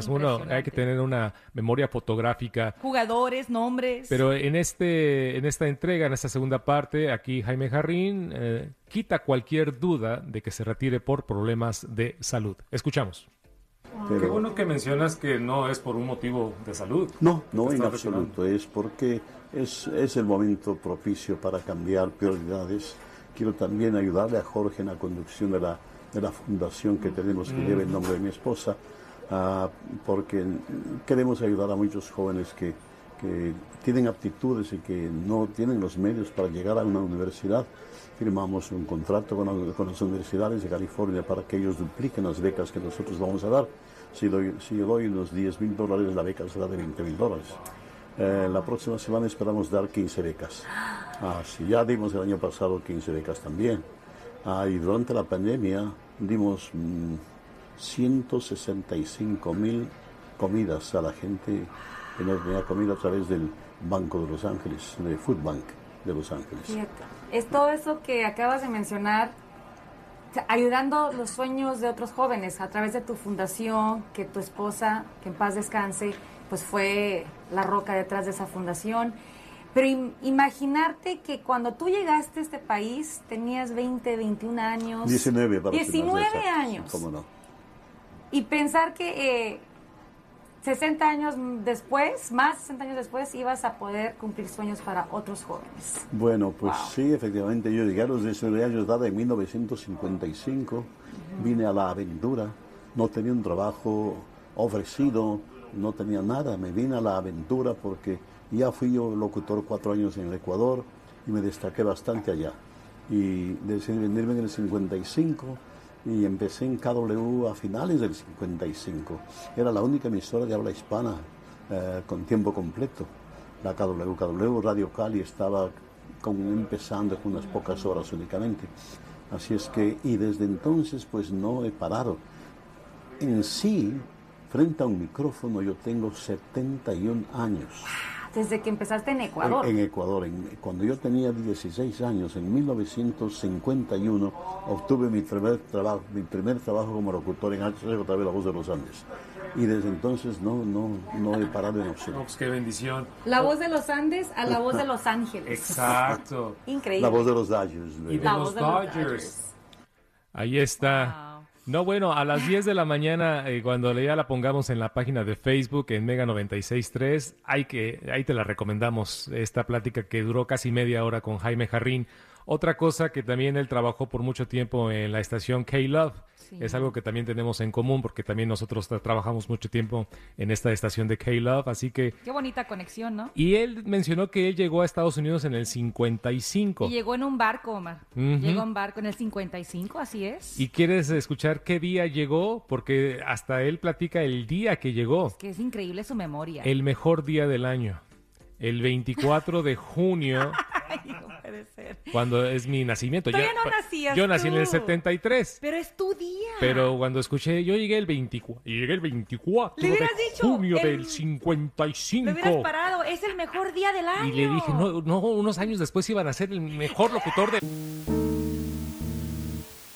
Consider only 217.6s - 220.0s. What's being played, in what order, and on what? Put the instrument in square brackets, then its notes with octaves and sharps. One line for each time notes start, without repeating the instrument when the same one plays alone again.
[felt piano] D#3
[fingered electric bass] D#2 [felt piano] A3 D#4 A4
[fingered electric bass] D#2 A2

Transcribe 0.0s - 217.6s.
Es Uno, hay que tener una memoria fotográfica. Jugadores, nombres. Pero en este, en esta entrega, en esta segunda parte, aquí Jaime Jarrín eh, quita cualquier duda de que se retire por problemas de salud. Escuchamos. Qué bueno que mencionas que no es por un motivo de salud. No, no en absoluto. Es porque es, es el momento propicio para cambiar prioridades. Quiero también ayudarle a Jorge en la conducción de la, de la fundación que tenemos que lleva el nombre de mi esposa, ah, porque queremos ayudar a muchos jóvenes que, que tienen aptitudes y que no tienen los medios para llegar a una universidad. Firmamos un contrato con, con las universidades de California para que ellos dupliquen las becas que nosotros vamos a dar. Si doy, si yo doy los 10 mil dólares, la beca será de 20 mil dólares. Eh, la próxima semana esperamos dar 15 becas. Ah, sí, ya dimos el año pasado 15 becas también. Ah, y durante la pandemia dimos mm, 165 mil comidas a la gente que no tenía comida a través del Banco de Los Ángeles, de Food Bank de Los Ángeles. Es todo eso que acabas de mencionar, ayudando los sueños de otros jóvenes a través de tu fundación, que tu esposa, que en paz descanse, pues fue la roca detrás de esa fundación. Pero im- imaginarte que cuando tú llegaste a este país tenías 20, 21 años. 19 para ser más 19 exactos, años. ¿Cómo no? Y pensar que eh, 60 años después, más de 60 años después, ibas a poder cumplir sueños para otros jóvenes. Bueno, pues sí, efectivamente, yo llegué a los 19 años de edad en 1955, vine a la aventura, no tenía un trabajo ofrecido, no tenía nada, me vine a la aventura porque ya fui yo locutor cuatro años en el Ecuador y me destaqué bastante allá. Y decidí venirme en el 55 y empecé en KW a finales del 55. Era la única emisora de habla hispana eh, con tiempo completo. La KW, KW Radio Cali estaba con- empezando con unas pocas horas únicamente. Así es que, y desde entonces pues no he parado. En sí, frente a un micrófono yo tengo 71 años. Desde que empezaste en Ecuador. En, en Ecuador. En- cuando yo tenía 16 años, en 1951, obtuve mi primer trabajo, mi primer trabajo como locutor en HCJB La Voz de los Andes. Y desde entonces no, no, no he parado en No, absoluto. pues qué bendición. La voz de los Andes a la voz de Los Ángeles. Exacto. Increíble. La voz de los Dodgers. Y de La los voz de los Dodgers. Dodgers. Ahí está. Wow. No, bueno, a las 10 de la mañana, eh, cuando ya la pongamos en la página de Facebook, en Mega 96.3, hay que, ahí te la recomendamos, esta plática que duró casi media hora con Jaime Jarrín. Otra cosa que también él trabajó por mucho tiempo en la estación K-Love, Sí. es algo que también tenemos en común, porque también nosotros tra- trabajamos mucho tiempo en esta estación de K-Love, así que... Qué bonita conexión, ¿no? Y él mencionó que él llegó a Estados Unidos en el 55. Y llegó en un barco, Omar. Ujú. Llegó en barco en el 55, así es. ¿Y quieres escuchar qué día llegó? Porque hasta él platica el día que llegó. Que es increíble su memoria. El mejor día del año. El 24 de junio, puede ser. cuando es mi nacimiento. Todavía Ya- no nacías Yo nací en el tú. 73. Pero es tu día. Pero cuando escuché, yo llegué el 24. y Llegué el 24 Le hubieras de dicho, junio el- del Me 55. hubieras parado. Es el mejor día del año. Y le dije, no, no, unos años después iban a ser el mejor locutor de